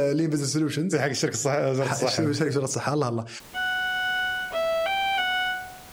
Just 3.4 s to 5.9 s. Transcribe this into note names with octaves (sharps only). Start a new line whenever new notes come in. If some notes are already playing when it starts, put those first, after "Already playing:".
F#5
E5
G5
F#5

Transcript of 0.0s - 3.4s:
لين business solutions. حق الشركة الصح وزاره الصحه شركة وزاره الصحه الله الله.